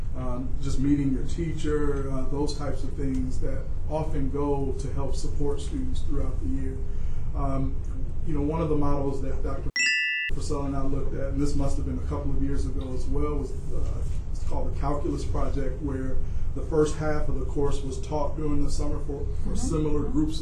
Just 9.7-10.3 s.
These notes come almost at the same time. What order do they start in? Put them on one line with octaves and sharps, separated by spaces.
B6 E7 F7 A6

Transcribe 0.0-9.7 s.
um, just meeting your teacher, uh, those types of things that often go to help support students throughout the year. Um, you know, one of the models that Dr.